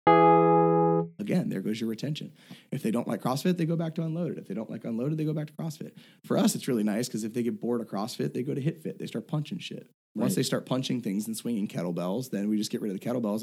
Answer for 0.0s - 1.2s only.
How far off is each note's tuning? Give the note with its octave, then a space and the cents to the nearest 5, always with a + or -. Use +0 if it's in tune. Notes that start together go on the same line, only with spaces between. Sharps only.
E3 +20 G#4 +0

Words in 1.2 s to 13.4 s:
Again, there goes your retention. If they don't like CrossFit, they go back to Unloaded. If they don't like Unloaded, they go back to CrossFit. For us, it's really nice because if they get bored of CrossFit, they go to HitFit. They start punching shit. Once Right. they start punching things and swinging kettlebells, then we just get rid of the kettlebells,